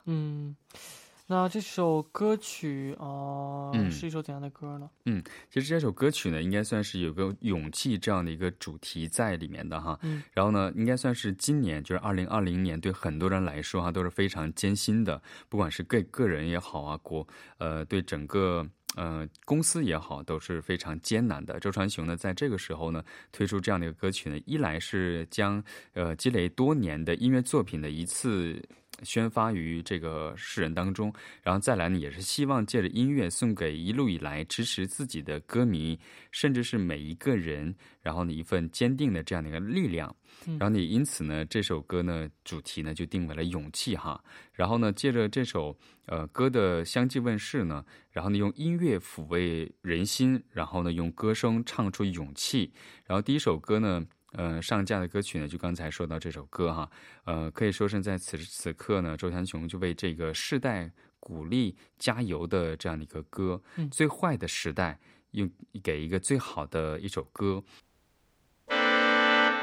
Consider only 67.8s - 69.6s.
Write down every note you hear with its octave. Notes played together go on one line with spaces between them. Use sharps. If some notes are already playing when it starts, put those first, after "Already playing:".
A#3 C4 D4 A4 B4